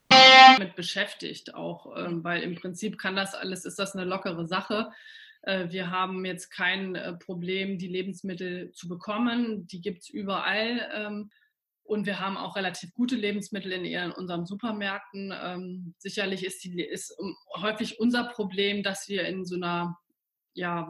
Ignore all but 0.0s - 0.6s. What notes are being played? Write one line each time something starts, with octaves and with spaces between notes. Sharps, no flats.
C4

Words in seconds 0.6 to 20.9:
mit beschäftigt, auch ähm, weil im Prinzip kann das alles, ist das eine lockere Sache. Äh, wir haben jetzt kein äh, Problem, die Lebensmittel zu bekommen. Die gibt's überall. Ähm, und wir haben auch relativ gute Lebensmittel in, in unseren Supermärkten. Ähm, sicherlich ist, die, ist häufig unser Problem, dass wir in so einer ja,